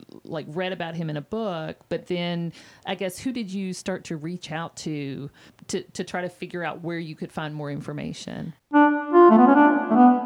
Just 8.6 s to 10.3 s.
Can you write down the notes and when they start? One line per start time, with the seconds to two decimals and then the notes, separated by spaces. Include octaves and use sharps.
8.74 D4
9.13 F4
9.30 A3
9.38 B3
9.47 C#4
9.55 D4
9.91 A3
9.95 B3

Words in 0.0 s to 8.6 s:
like read about him in a book, but then I guess who did you start to reach out to to, to try to figure out where you could find more information?